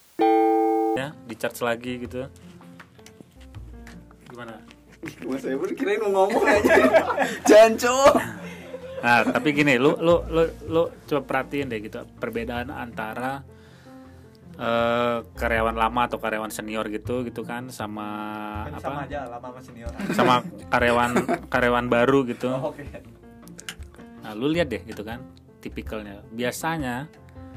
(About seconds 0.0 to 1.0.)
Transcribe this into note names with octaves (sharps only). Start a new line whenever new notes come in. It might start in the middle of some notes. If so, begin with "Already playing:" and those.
E4 A4 G5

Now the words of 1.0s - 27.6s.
ya di charge lagi gitu gimana Mas Ebon kirain mau ngomong aja. Janco. nah tapi gini lu lu lu lu coba perhatiin deh gitu perbedaan antara eh, karyawan lama atau karyawan senior gitu gitu kan sama apa sama aja lama sama senior sama karyawan karyawan baru gitu oke Nah, lu lihat deh gitu kan, tipikalnya. Biasanya